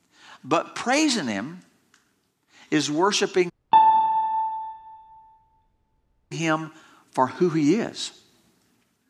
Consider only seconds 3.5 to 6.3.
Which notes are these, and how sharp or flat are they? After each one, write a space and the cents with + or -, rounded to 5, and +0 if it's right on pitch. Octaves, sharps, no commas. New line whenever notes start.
A5 +5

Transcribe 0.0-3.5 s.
But praising Him is worshiping